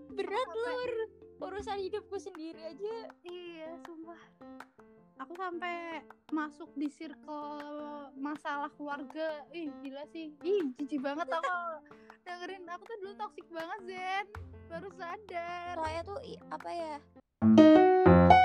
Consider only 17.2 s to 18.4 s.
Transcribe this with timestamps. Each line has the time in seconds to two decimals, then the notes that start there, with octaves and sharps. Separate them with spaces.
17.42 A2
17.58 D#4
17.75 F#4
18.06 F2
18.30 F#5